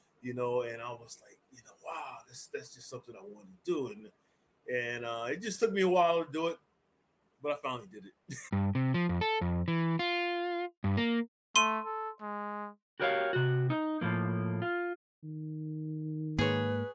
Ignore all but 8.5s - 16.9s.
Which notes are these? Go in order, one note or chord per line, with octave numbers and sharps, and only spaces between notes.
G2
C3
F3
F2
A4
F2
E3
F4
G2
A#3
A3 C6 D#7
A4
G#3
F#4 G4 A#4 C#5 D5 F5
C3 F#4
D#4
A2 F3 A#3
F4
D#3
G#2 A#3 G#4 B4 C#5